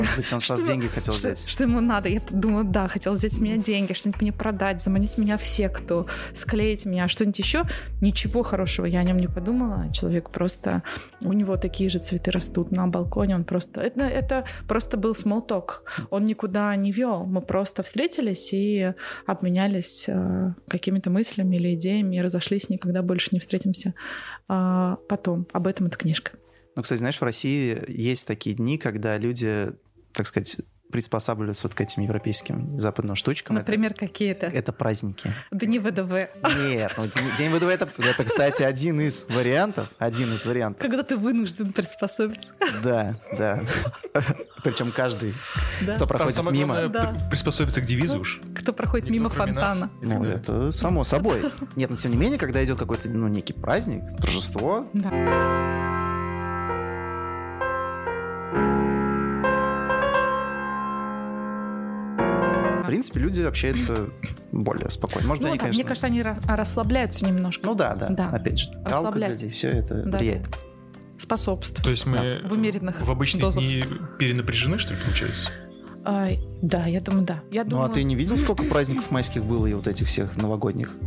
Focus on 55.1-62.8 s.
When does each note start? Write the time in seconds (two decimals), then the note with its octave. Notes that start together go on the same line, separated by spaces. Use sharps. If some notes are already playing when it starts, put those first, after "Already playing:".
Already playing: F2 C3 F3
55.27 A#4
55.32 C5
56.69 A#4
57.61 C5
58.07 A#4
58.52 C#2 C#3 F3
59.44 C5
59.89 C5
60.02 C#5
60.14 C5
62.18 C2 A#2 F3 A#4 C#5
62.42 C5
62.54 C#5
62.64 C5 D#5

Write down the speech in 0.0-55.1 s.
Может быть, он с вас что, деньги хотел что, взять? Что ему надо? Я думала, да, хотел взять с меня деньги, что-нибудь мне продать, заманить меня в секту, склеить меня, что-нибудь еще. Ничего хорошего я о нем не подумала. Человек просто... У него такие же цветы растут на балконе. Он просто... Это, это просто был смолток. Он никуда не вел. Мы просто встретились и обменялись э, какими-то мыслями или идеями и разошлись, никогда больше не встретимся э, потом. Об этом эта книжка. Ну, кстати, знаешь, в России есть такие дни, когда люди, так сказать, приспосабливаются вот к этим европейским западным штучкам. Например, это, какие-то? Это праздники. Дни ВДВ. Нет, ну, День ВДВ это, это, кстати, один из вариантов. Один из вариантов. Когда ты вынужден приспособиться. Да, да. Причем каждый, да. кто проходит Там мимо. Главное, да. приспособиться к девизу уж. Кто проходит Никто мимо фонтана. Ну, это само собой. Нет, но тем не менее, когда идет какой-то ну, некий праздник, торжество, да.